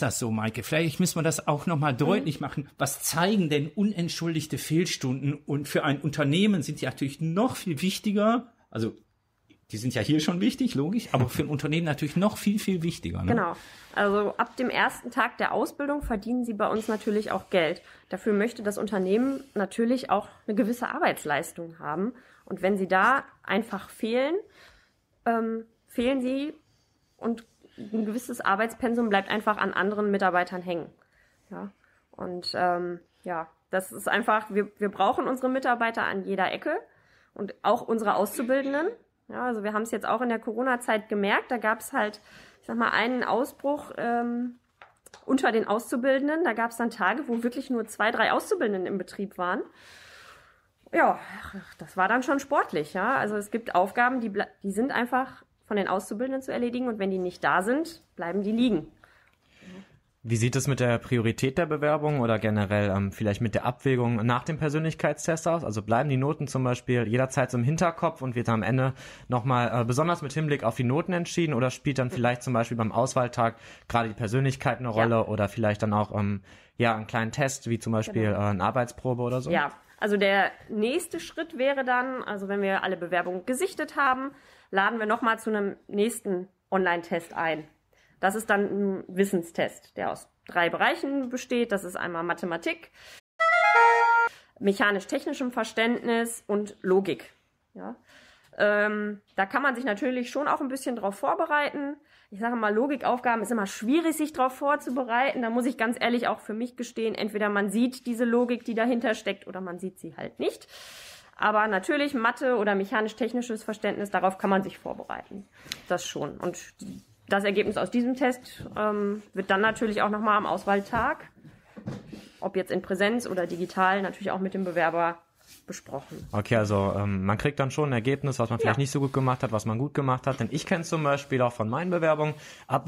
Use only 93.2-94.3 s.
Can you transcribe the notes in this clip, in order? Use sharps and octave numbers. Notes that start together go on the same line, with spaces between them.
E5
F5
G#5
A#4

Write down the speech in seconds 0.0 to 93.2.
das so, Maike? Vielleicht müssen wir das auch nochmal deutlich machen. Was zeigen denn unentschuldigte Fehlstunden? Und für ein Unternehmen sind die natürlich noch viel wichtiger. Also, die sind ja hier schon wichtig, logisch, aber für ein Unternehmen natürlich noch viel, viel wichtiger. Ne? Genau. Also ab dem ersten Tag der Ausbildung verdienen sie bei uns natürlich auch Geld. Dafür möchte das Unternehmen natürlich auch eine gewisse Arbeitsleistung haben. Und wenn sie da einfach fehlen, ähm, fehlen sie und ein gewisses Arbeitspensum bleibt einfach an anderen Mitarbeitern hängen. Ja. Und ähm, ja, das ist einfach, wir, wir brauchen unsere Mitarbeiter an jeder Ecke und auch unsere Auszubildenden. Ja, also wir haben es jetzt auch in der Corona-Zeit gemerkt, da gab es halt, ich sag mal, einen Ausbruch ähm, unter den Auszubildenden. Da gab es dann Tage, wo wirklich nur zwei, drei Auszubildenden im Betrieb waren. ja, das war dann schon sportlich, ja. Also es gibt Aufgaben, die, die sind einfach von den Auszubildenden zu erledigen und wenn die nicht da sind, bleiben die liegen. Wie sieht es mit der Priorität der Bewerbung oder generell ähm, vielleicht mit der Abwägung nach dem Persönlichkeitstest aus? Also bleiben die Noten zum Beispiel jederzeit so im Hinterkopf und wird am Ende nochmal äh, besonders mit Hinblick auf die Noten entschieden oder spielt dann vielleicht zum Beispiel beim Auswahltag gerade die Persönlichkeit eine Rolle ja. oder vielleicht dann auch ähm, ja einen kleinen Test wie zum Beispiel genau. äh, eine Arbeitsprobe oder so? Ja, also der nächste Schritt wäre dann, also wenn wir alle Bewerbungen gesichtet haben, laden wir nochmal zu einem nächsten Online-Test ein. Das ist dann ein Wissenstest, der aus drei Bereichen besteht. Das ist einmal Mathematik,